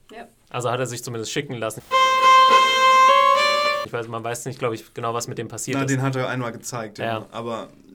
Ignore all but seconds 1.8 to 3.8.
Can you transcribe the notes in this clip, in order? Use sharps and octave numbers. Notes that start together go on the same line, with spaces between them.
C5
C5
C5
C#5
D5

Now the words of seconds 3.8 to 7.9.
Ich weiß, man weiß nicht, glaube ich, genau, was mit dem passiert na, ist. den hat er einmal gezeigt, ja. Ja. Aber